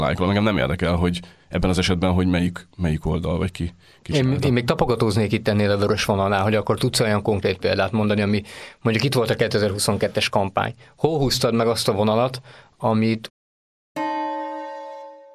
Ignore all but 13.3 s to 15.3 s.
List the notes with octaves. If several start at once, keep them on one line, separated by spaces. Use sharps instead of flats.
D#4 C#5 A5 C6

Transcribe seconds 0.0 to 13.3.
lájkolom. Engem nem érdekel, hogy ebben az esetben, hogy melyik, melyik oldal, vagy ki. ki én, én, még tapogatóznék itt ennél a vörös vonalnál, hogy akkor tudsz olyan konkrét példát mondani, ami mondjuk itt volt a 2022-es kampány. Hol húztad meg azt a vonalat, amit